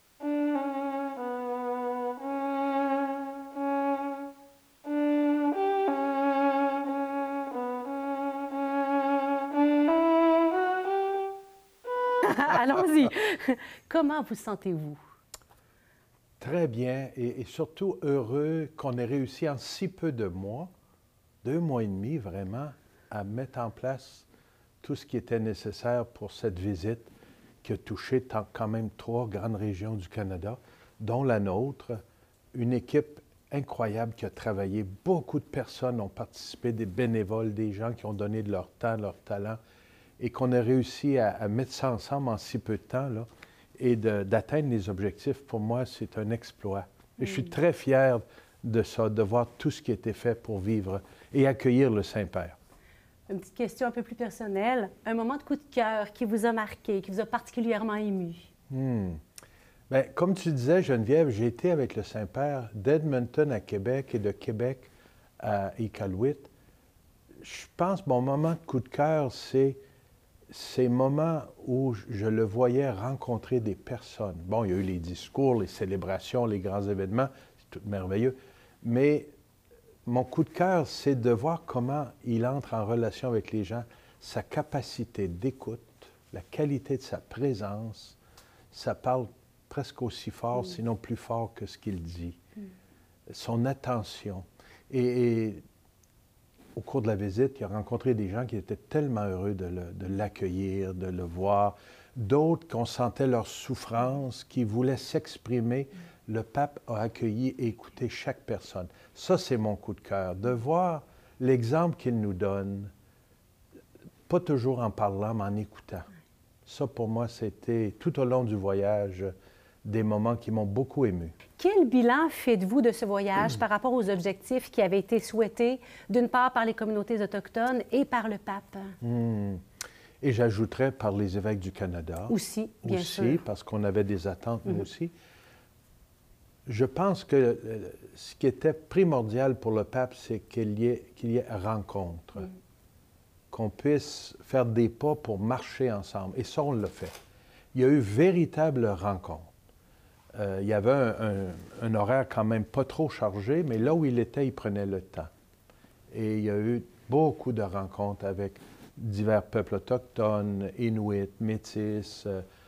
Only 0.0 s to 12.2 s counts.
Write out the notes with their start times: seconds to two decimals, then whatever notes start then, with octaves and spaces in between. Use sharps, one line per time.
0.22 D4
0.55 C#4
1.21 B3
2.21 C#4
3.54 C#4
4.87 D4
5.55 G4
5.88 C#4
6.87 C#4
7.54 B3
7.88 C#4
8.54 C#4
9.54 D4
9.88 E4
10.54 F#4
10.87 G4
11.87 B4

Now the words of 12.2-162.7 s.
Allons-y. Comment vous sentez-vous? Très bien et, surtout heureux qu'on ait réussi en si peu de mois, deux mois et demi vraiment, à mettre en place tout ce qui était nécessaire pour cette visite qui a touché quand même trois grandes régions du Canada dont la nôtre, une équipe incroyable qui a travaillé. Beaucoup de personnes ont participé, des bénévoles, des gens qui ont donné de leur temps, leur talent, et qu'on a réussi à, mettre ça ensemble en si peu de temps, là, et d'atteindre les objectifs. Pour moi, c'est un exploit. Et je suis mm. très fier de ça, de voir tout ce qui a été fait pour vivre et accueillir le Saint-Père. Une petite question un peu plus personnelle. Un moment de coup de cœur qui vous a marqué, qui vous a particulièrement ému? Hmm. Bien, comme tu disais, Geneviève, j'ai été avec le Saint-Père d'Edmonton à Québec et de Québec à Iqaluit. Je pense mon moment de coup de cœur, c'est ces moments où je le voyais rencontrer des personnes. Bon, il y a eu les discours, les célébrations, les grands événements, c'est tout merveilleux. Mais mon coup de cœur, c'est de voir comment il entre en relation avec les gens, sa capacité d'écoute, la qualité de sa présence. Ça parle presque aussi fort, mm. sinon plus fort que ce qu'il dit. Mm. Son attention. Et, au cours de la visite, il a rencontré des gens qui étaient tellement heureux de l'accueillir, de, le voir. D'autres qu'on sentait leur souffrance, qui voulaient s'exprimer. Mm. Le pape a accueilli et écouté chaque personne. Ça, c'est mon coup de cœur. De voir l'exemple qu'il nous donne, pas toujours en parlant, mais en écoutant. Ça, pour moi, c'était tout au long du voyage des moments qui m'ont beaucoup ému. Quel bilan faites-vous de ce voyage par rapport aux objectifs qui avaient été souhaités, d'une part par les communautés autochtones et par le pape? Hmm. Et j'ajouterais par les évêques du Canada. Aussi, bien aussi, parce qu'on avait des attentes, nous mhm. aussi. Je pense que euh, ce qui était primordial pour le pape, c'est qu'il y, ait, qu'il y ait rencontre, mhm. qu'on puisse faire des pas pour marcher ensemble. Et ça, on l'a fait. Il y a eu véritable rencontre Euh, il y avait un, un, horaire quand même pas trop chargé, mais là où il était, il prenait le temps. Et il y a eu beaucoup de rencontres avec divers peuples autochtones, Inuits, Métis, euh,